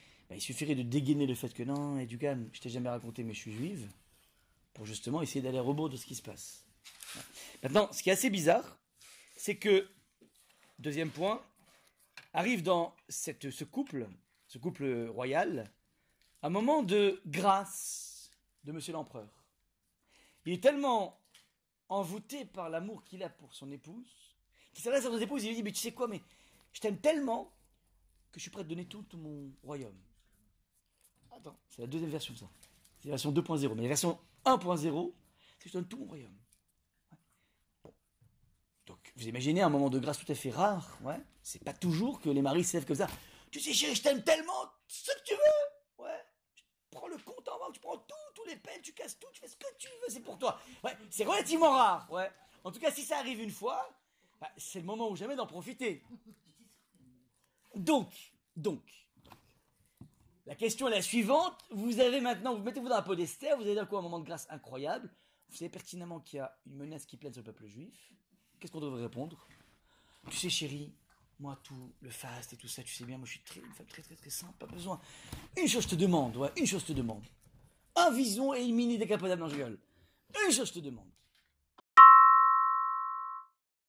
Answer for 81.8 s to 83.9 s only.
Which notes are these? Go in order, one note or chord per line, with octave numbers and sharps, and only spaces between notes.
C6 C#6 E6 A#6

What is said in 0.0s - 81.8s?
Ben, il suffirait de dégainer le fait que non, et du calme, je t'ai jamais raconté, mais je suis juive, pour justement essayer d'aller à rebours de ce qui se passe. Maintenant, ce qui est assez bizarre, c'est que, deuxième point, arrive dans cette, ce couple, ce couple royal, un moment de grâce de monsieur l'empereur. Il est tellement envoûté par l'amour qu'il a pour son épouse, qu'il s'adresse à son épouse et lui dit, mais tu sais quoi, mais je t'aime tellement que je suis prêt à te donner tout, mon royaume. Attends, c'est la deuxième version ça. C'est la version 2.0. Mais la version 1.0, c'est que je donne tout mon royaume. Donc, vous imaginez un moment de grâce tout à fait rare, ouais. C'est pas toujours que les maris s'élèvent comme ça. Tu sais, chérie, je t'aime tellement, ce que tu veux, ouais. Tu prends le compte en banque, tu prends tout, tous les peines, tu casses tout, tu fais ce que tu veux, c'est pour toi. Ouais, c'est relativement rare, ouais. En tout cas, si ça arrive une fois, bah, c'est le moment ou jamais d'en profiter. Donc, donc, la question est la suivante. Vous avez maintenant, vous mettez-vous dans peau d'Esther, vous avez d'un coup un moment de grâce incroyable. Vous savez pertinemment qu'il y a une menace qui plane sur le peuple juif. Qu'est-ce qu'on devrait répondre? Tu sais, chérie, moi, tout le faste et tout ça, tu sais bien, moi, je suis très, une femme très, très, très simple, pas besoin. Une chose je te demande, ouais, une chose je te demande. Un vison et une mini décapotable dans la gueule. Une chose je te demande.